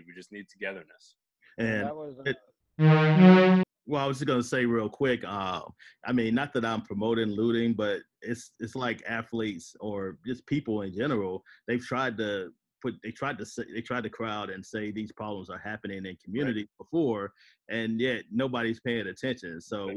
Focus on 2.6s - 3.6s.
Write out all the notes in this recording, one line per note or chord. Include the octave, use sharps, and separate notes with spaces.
D#3
F#3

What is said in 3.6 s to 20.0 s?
well, I was just gonna say real quick. Uh, I mean, not that I'm promoting looting, but it's it's like athletes or just people in general. They've tried to put they tried to say, they tried to crowd and say these problems are happening in communities before, and yet nobody's paying attention. So Right.